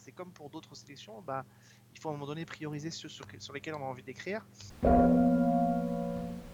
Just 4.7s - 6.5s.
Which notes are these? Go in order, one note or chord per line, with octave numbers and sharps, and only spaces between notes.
F3 A#3 B3 C#5 F5